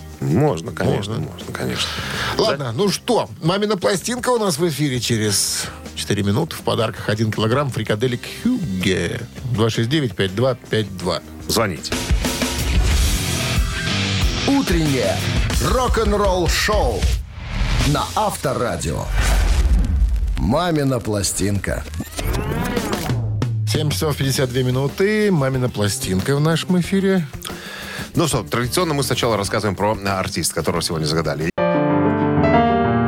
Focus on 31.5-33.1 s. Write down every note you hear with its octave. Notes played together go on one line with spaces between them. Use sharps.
F3 D5
D3
G2
A3
D3
E2
E5
A#3 F5
G3
A#2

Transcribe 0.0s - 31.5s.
Можно, конечно, Можно. можно, конечно. Ладно, ну что, мамина пластинка у нас в эфире через 4 минуты. В подарках 1 килограмм фрикаделек Хюгге. 269-5252. Звоните. Утреннее рок-н-ролл шоу на Авторадио. Мамина пластинка. 7 часов 52 минуты. Мамина пластинка в нашем эфире. Ну что, традиционно мы сначала рассказываем про э, артиста, которого сегодня загадали.